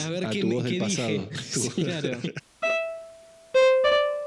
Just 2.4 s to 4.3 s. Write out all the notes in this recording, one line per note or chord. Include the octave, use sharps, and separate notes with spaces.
E5
C5
D5